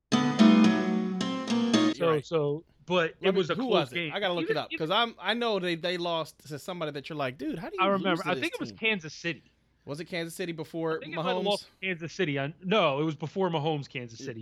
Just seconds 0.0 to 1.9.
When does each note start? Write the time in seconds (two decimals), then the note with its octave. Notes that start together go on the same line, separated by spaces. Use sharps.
0.12 D3 B3
0.39 G3 A3 B3 D#4 F4
0.64 F#3
1.21 C4
1.47 B2 A#3
1.73 D#4 F4 C#5